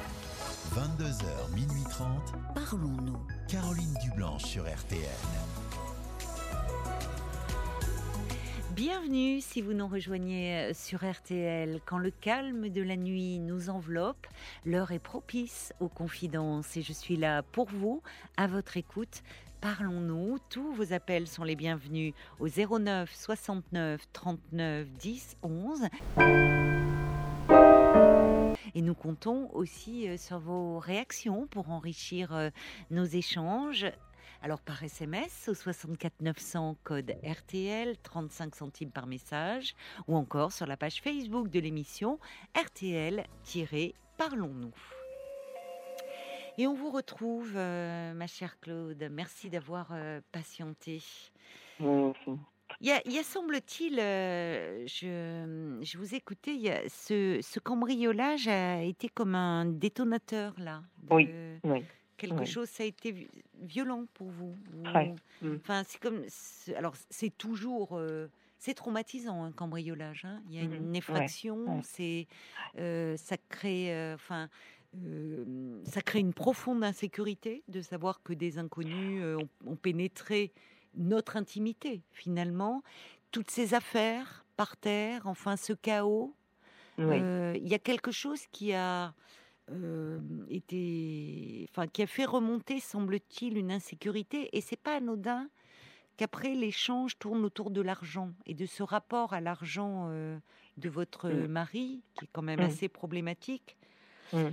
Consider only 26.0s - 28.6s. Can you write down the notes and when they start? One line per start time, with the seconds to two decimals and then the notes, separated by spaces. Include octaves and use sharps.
26.17 D3 F4 B5 G6 D7
27.49 D#4 G4 C5 E5 D#6
27.94 A3 D4 D#5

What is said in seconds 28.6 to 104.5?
et nous comptons aussi euh, sur vos réactions pour enrichir euh, nos échanges alors par SMS au 64 900 code RTL, 35 centimes par message, ou encore sur la page Facebook de l'émission RTL-Parlons-nous. Et on vous retrouve, euh, ma chère Claude. Merci d'avoir euh, patienté. Il y a, semble-t-il, euh, je, je vous écoutais, il y a ce, ce, cambriolage a été comme un détonateur là. De, oui, oui. Quelque chose, ça a été violent pour vous. Ou, enfin, c'est comme, alors c'est toujours, euh, c'est traumatisant un cambriolage. Hein. Il y a une Mhm. effraction, Ouais. c'est, euh, ça crée, euh, enfin. euh, ça crée une profonde insécurité de savoir que des inconnus euh, ont, ont pénétré notre intimité finalement. Toutes ces affaires par terre, enfin ce chaos, Oui. euh, il y a quelque chose qui a euh, été, enfin qui a fait remonter, semble-t-il, une insécurité. Et c'est pas anodin qu'après l'échange tourne autour de l'argent et de ce rapport à l'argent euh, de votre Mm. mari, qui est quand même Mm. assez problématique. Mm.